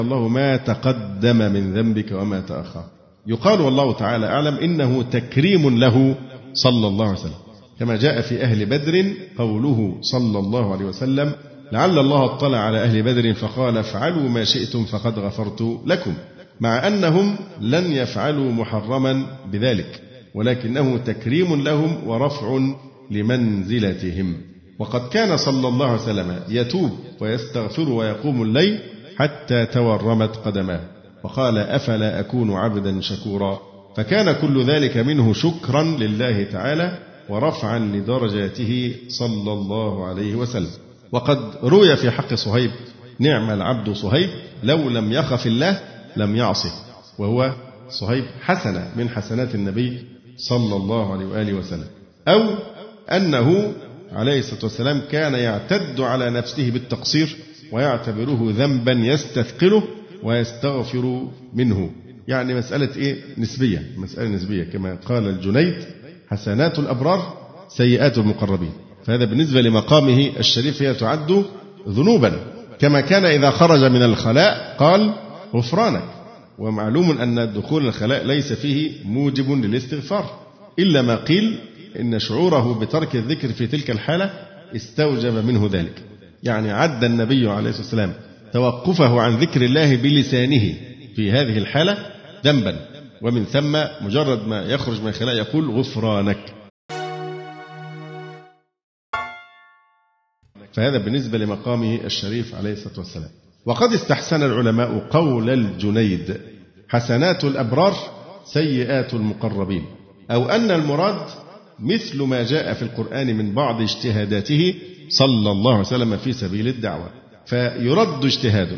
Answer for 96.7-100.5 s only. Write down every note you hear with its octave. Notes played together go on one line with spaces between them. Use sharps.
D#3 F#4 F#5
F5 A5 C#6